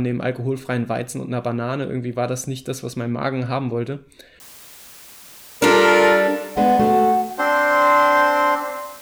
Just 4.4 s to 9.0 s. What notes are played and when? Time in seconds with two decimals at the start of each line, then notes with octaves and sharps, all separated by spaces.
5.62 G3 D4 F4 A4 A#4
6.57 G#3 B3 D4 F#5
6.79 A3 F#4
7.38 C4 D4 C5 C6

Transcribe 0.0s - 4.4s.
dem alkoholfreien Weizen und einer Banane. Irgendwie war das nicht das, was mein Magen haben wollte.